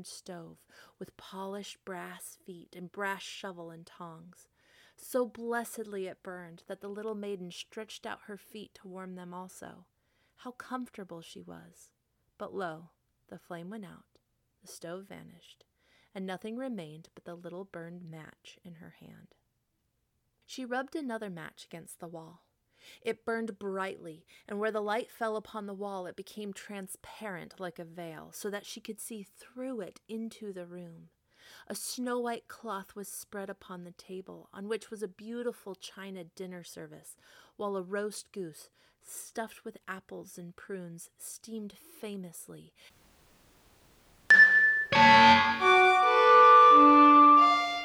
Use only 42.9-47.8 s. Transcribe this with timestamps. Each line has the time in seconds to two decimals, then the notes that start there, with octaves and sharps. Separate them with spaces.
44.30 A6
44.93 C#5 A5
45.61 F#4 D6
46.03 A4 B4 D6
46.72 D4
47.38 F5